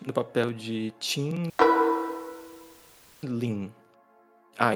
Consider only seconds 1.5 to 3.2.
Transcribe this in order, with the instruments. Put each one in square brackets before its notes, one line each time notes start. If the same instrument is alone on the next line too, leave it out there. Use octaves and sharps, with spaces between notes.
[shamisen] E4 A#4 B4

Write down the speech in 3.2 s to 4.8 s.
Lin. Ah,